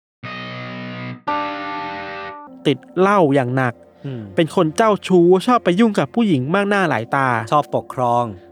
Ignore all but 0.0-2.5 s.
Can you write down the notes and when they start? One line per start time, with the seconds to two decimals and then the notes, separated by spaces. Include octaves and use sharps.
0.24 B1 D#5
1.28 D4 G4 F5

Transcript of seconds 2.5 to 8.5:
ติดเหล้าอย่างหนักอืมเป็นคนเจ้าชู้ชอบไปยุ่งกับผู้หญิงมากหน้าหลายตา ชอบปกครอง